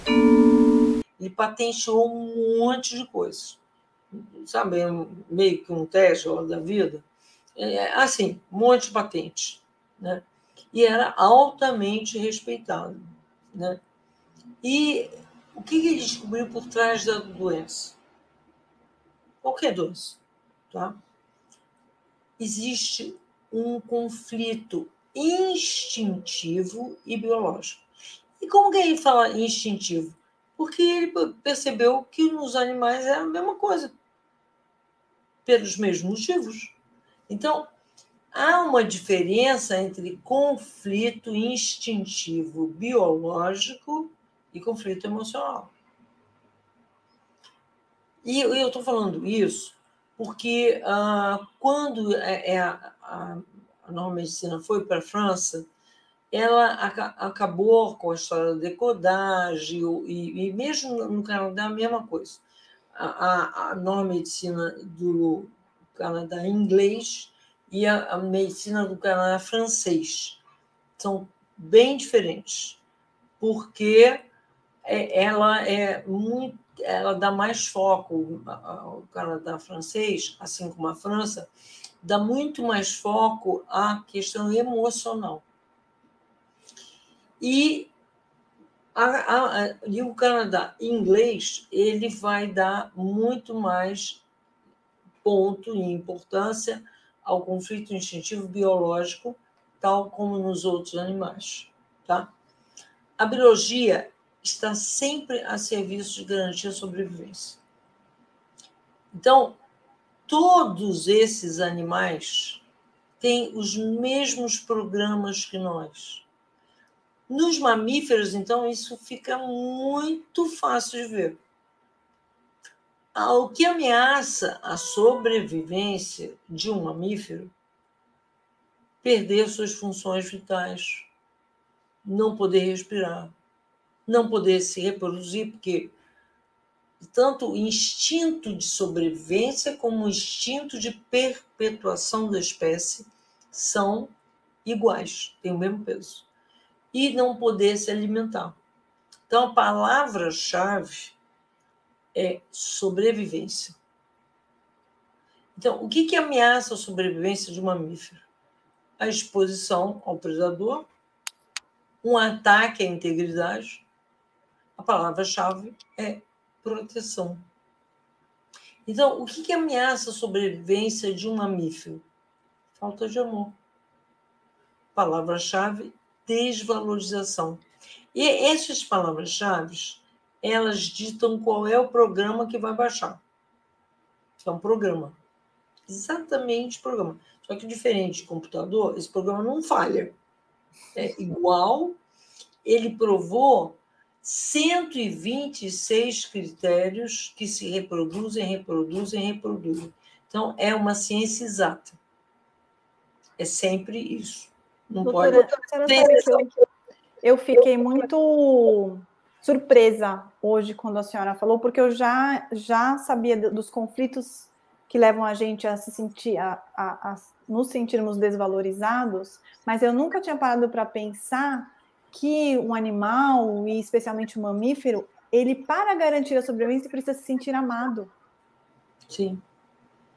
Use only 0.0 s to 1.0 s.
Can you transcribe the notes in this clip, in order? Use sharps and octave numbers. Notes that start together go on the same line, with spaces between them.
A#3 B3 D4 A4 D5